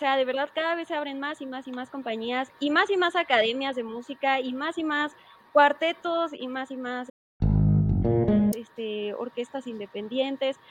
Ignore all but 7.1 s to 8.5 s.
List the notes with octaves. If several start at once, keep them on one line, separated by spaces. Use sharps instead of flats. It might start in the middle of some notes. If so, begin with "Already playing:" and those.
G#1
F#1
A#2
G#3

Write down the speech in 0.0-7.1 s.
sea, de verdad cada vez se abren más y más y más compañías y más y más academias de música y más y más cuartetos y más y más